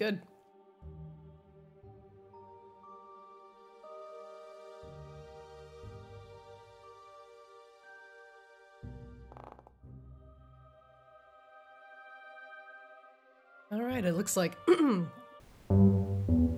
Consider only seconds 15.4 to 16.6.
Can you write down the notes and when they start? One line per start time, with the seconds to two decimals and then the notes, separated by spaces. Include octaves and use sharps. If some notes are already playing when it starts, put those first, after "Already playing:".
15.70 G2
16.29 E2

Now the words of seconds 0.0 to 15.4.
be good. All right, it looks like the